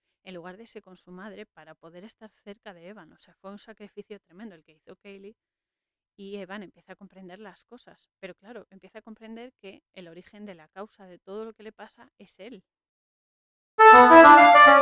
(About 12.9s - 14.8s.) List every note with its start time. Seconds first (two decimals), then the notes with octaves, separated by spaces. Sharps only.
13.79 A4
13.93 B3
14.10 E4
14.24 D4
14.37 F5
14.54 D5
14.67 C#4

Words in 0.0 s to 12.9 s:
en lugar de irse con su madre para poder estar cerca de Evan. O sea, fue un sacrificio tremendo el que hizo Kaylee y Evan empieza a comprender las cosas, pero claro, empieza a comprender que el origen de la causa de todo lo que le pasa es él,